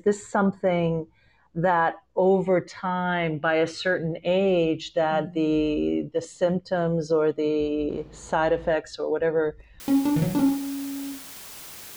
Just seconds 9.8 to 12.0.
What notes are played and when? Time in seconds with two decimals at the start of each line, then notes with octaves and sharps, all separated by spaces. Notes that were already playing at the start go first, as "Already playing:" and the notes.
9.88 C#4
10.05 D4
10.16 E3
10.22 F#3
10.35 D4
10.39 C#4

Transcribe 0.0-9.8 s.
this something that over time by a certain age that mm-hmm. the the symptoms or the side effects or whatever